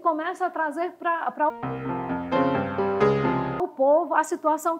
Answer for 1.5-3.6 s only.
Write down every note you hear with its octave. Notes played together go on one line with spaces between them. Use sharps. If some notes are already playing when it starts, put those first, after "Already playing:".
Already playing: A#3 A#4
C2
C3 F3
F2
C#3 F3 C4 C5
G2
G3
C#2 G#3 G#4
C3 F3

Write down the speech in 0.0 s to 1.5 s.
começa a trazer para